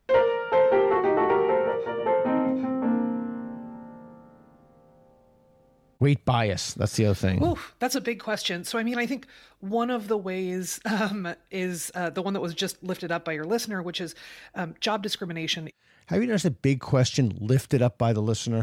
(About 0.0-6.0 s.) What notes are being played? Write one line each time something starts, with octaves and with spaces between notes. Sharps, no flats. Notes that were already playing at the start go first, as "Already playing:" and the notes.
C5
A#4 D5
A4 C5
G4 A#4
F#4 A4
D#4 G4
F#4 A4
G4 A#4
A4 C5
A#4 D5
A#4 D5
D5
A4 C5
C4 D#4
C4
C4
A#3 D4